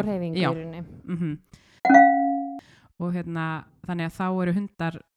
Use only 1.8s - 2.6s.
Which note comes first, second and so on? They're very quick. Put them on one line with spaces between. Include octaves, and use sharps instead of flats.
F#5 C#4 F5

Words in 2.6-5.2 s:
Og hérna, þannig að þá eru hundar,